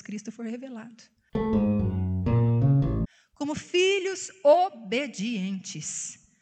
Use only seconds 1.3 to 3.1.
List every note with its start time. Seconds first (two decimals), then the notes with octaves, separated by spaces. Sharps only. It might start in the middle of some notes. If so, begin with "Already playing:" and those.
1.35 A3
1.53 G#2
1.79 F#2
2.26 A#2
2.62 C#3
2.82 A1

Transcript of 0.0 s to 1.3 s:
Cristo for revelado.